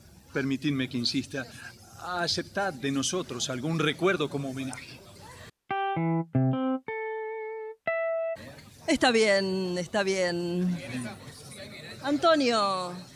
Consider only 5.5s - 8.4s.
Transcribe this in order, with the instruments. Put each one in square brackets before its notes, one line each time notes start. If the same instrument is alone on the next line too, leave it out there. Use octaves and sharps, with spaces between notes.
[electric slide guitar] G4
E3
C3
C4
A4
E5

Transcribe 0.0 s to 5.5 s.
permitidme que insista, aceptad de nosotros algún recuerdo como homenaje.